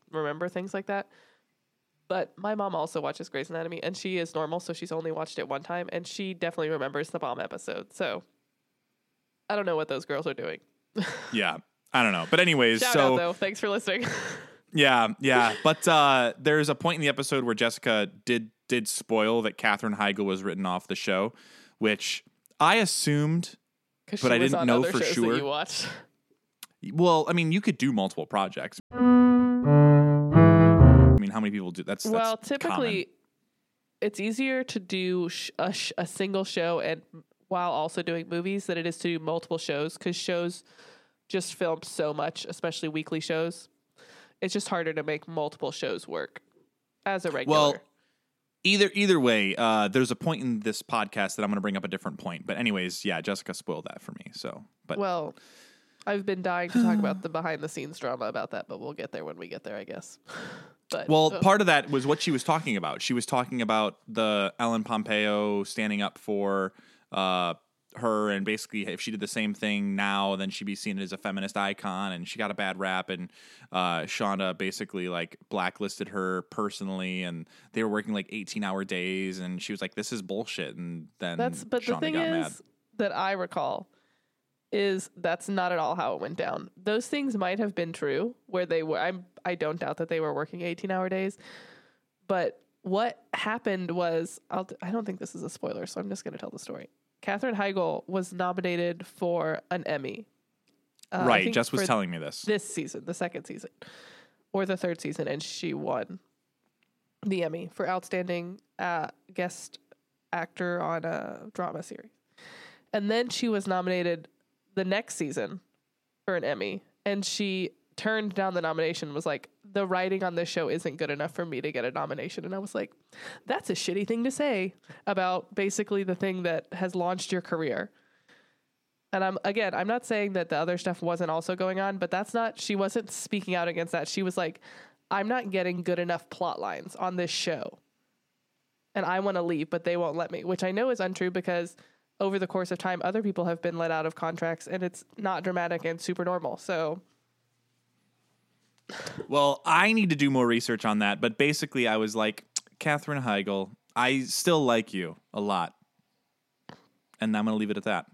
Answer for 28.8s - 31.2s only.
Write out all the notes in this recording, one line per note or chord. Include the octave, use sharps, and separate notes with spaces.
B3
D3
G#2 E3
D#2 C3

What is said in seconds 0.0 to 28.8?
remember things like that. But my mom also watches Grey's Anatomy, and she is normal, so she's only watched it one time, and she definitely remembers the bomb episode. So I don't know what those girls are doing. Yeah, I don't know. But anyways, Shout so out though. Thanks for listening. Yeah, yeah. But uh, there's a point in the episode where Jessica did did spoil that Katherine Heigl was written off the show, which I assumed But I didn't know for sure. You watched. Well, I mean, you could do multiple projects.